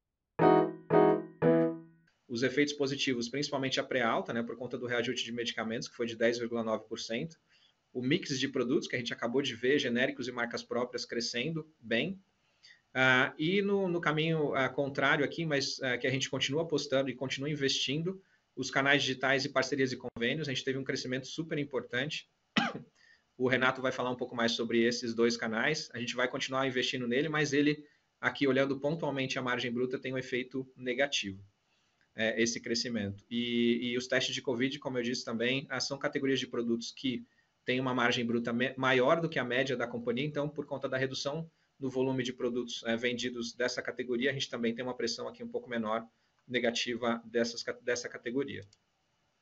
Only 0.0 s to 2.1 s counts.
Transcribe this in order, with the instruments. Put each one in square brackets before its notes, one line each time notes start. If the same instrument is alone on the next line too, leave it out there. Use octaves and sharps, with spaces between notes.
[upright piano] E3 G#3 D#4 F#4
E3 G#3 D#4 F#4
E3 B3 E4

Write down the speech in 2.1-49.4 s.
Os efeitos positivos, principalmente a pré-alta, né, por conta do reajuste de medicamentos, que foi de 10,9% o mix de produtos que a gente acabou de ver, genéricos e marcas próprias crescendo bem. Uh, e no, no caminho uh, contrário aqui, mas uh, que a gente continua apostando e continua investindo, os canais digitais e parcerias e convênios, a gente teve um crescimento super importante. O Renato vai falar um pouco mais sobre esses dois canais. A gente vai continuar investindo nele, mas ele, aqui olhando pontualmente a margem bruta, tem um efeito negativo, é, esse crescimento. E, e, os testes de Covid, como eu disse também, são categorias de produtos que tem uma margem bruta maior do que a média da companhia, então, por conta da redução no volume de produtos é, vendidos dessa categoria, a gente também tem uma pressão aqui um pouco menor negativa dessas, dessa categoria.